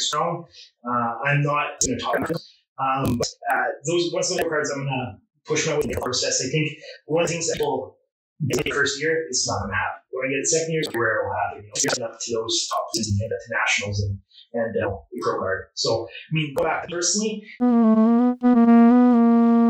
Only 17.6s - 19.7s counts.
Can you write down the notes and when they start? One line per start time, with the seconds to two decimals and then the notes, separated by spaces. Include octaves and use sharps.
17.61 B3
17.72 A#3
17.83 A3
17.96 A3
18.07 A#3
18.19 B3
18.44 B3
18.55 A#3
18.66 A#3
18.91 B3
19.14 A#3